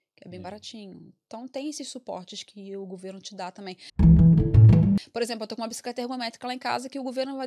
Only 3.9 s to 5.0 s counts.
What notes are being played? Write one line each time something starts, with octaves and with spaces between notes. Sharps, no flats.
C#2 E3
E3
D3 E4
A2 C#4
D#3 E3
G3